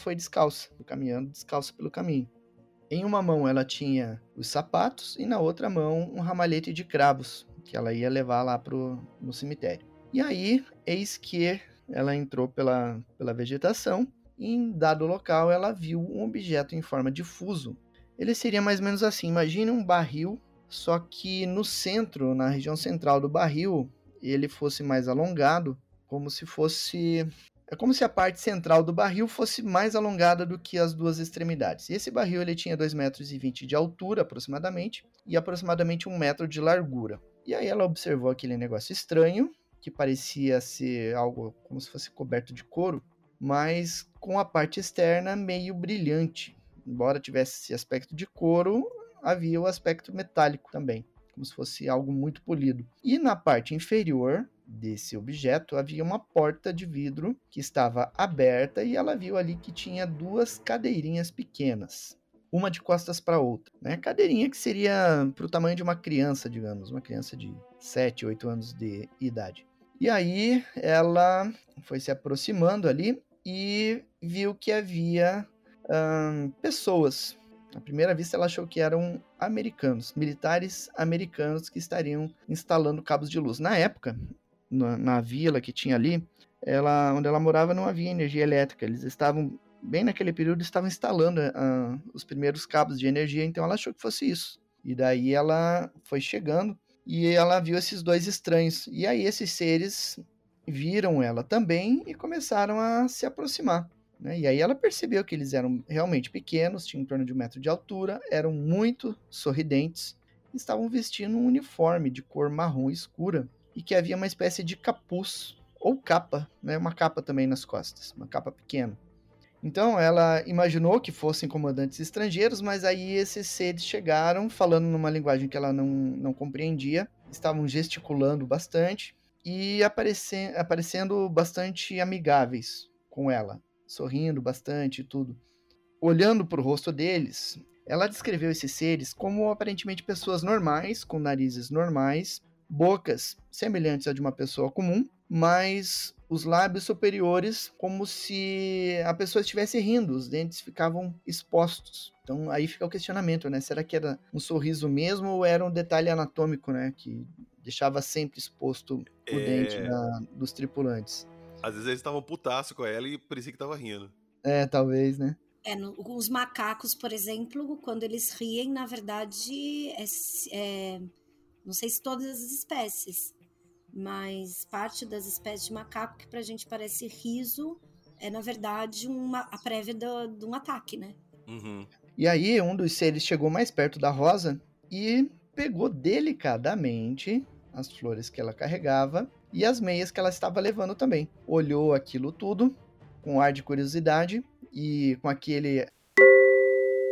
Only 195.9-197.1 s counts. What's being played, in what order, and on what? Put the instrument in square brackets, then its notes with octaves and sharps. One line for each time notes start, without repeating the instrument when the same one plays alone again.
[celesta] G4 C5 B6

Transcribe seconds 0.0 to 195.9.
foi descalça, caminhando descalça pelo caminho. Em uma mão ela tinha os sapatos e na outra mão um ramalhete de cravos que ela ia levar lá pro, no cemitério. E aí, eis que ela entrou pela, pela vegetação e em dado local ela viu um objeto em forma de fuso. Ele seria mais ou menos assim: imagine um barril só que no centro, na região central do barril, ele fosse mais alongado, como se fosse. É como se a parte central do barril fosse mais alongada do que as duas extremidades. E esse barril ele tinha 2,20 metros de altura, aproximadamente, e aproximadamente 1 metro de largura. E aí ela observou aquele negócio estranho, que parecia ser algo como se fosse coberto de couro, mas com a parte externa meio brilhante. Embora tivesse esse aspecto de couro, havia o aspecto metálico também, como se fosse algo muito polido. E na parte inferior desse objeto havia uma porta de vidro que estava aberta e ela viu ali que tinha duas cadeirinhas pequenas. uma de costas para outra. Né? Cadeirinha que seria para o tamanho de uma criança, digamos, uma criança de 7, 8 anos de idade. E aí ela foi se aproximando ali e viu que havia hum, pessoas. À primeira vista, ela achou que eram americanos, militares americanos que estariam instalando cabos de luz. Na época, na, na vila que tinha ali, ela, onde ela morava não havia energia elétrica. Eles estavam, bem naquele período, estavam instalando uh, os primeiros cabos de energia, então ela achou que fosse isso. E daí ela foi chegando e ela viu esses dois estranhos. E aí esses seres viram ela também e começaram a se aproximar. Né? E aí ela percebeu que eles eram realmente pequenos, tinham em torno de um metro de altura, eram muito sorridentes, estavam vestindo um uniforme de cor marrom escura e que havia uma espécie de capuz ou capa, né? uma capa também nas costas, uma capa pequena. Então ela imaginou que fossem comandantes estrangeiros, mas aí esses seres chegaram falando numa linguagem que ela não, não compreendia, estavam gesticulando bastante e aparecendo, aparecendo bastante amigáveis com ela, sorrindo bastante e tudo. Olhando para o rosto deles, ela descreveu esses seres como aparentemente pessoas normais, com narizes normais, bocas semelhantes à de uma pessoa comum, mas os lábios superiores como se a pessoa estivesse rindo, os dentes ficavam expostos. Então aí fica o questionamento, né? Será que era um sorriso mesmo ou era um detalhe anatômico, né? Que deixava sempre exposto o é... dente da, dos tripulantes. Às vezes eles estavam putaço com ela e parecia que tava rindo. É, talvez, né? É, no, os macacos, por exemplo, quando eles riem, na verdade, é, é, não sei se todas as espécies, mas parte das espécies de macaco que pra gente parece riso é, na verdade, uma, a prévia do, de um ataque, né? Uhum. E aí, um dos seres chegou mais perto da Rosa e pegou delicadamente as flores que ela carregava e as meias que ela estava levando também. Olhou aquilo tudo com ar de curiosidade e com aquele